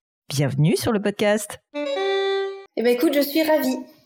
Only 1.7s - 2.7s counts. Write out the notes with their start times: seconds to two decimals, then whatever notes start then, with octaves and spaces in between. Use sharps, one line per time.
1.75 D4
1.85 C#5
1.96 G4